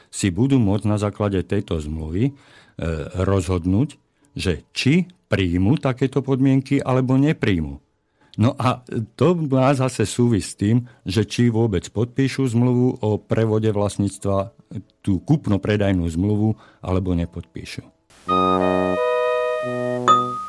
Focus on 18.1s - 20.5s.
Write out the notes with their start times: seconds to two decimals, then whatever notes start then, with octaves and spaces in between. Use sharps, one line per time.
18.28 F#2 D#6
18.59 D#5
18.97 B4
19.64 B2
20.08 D#6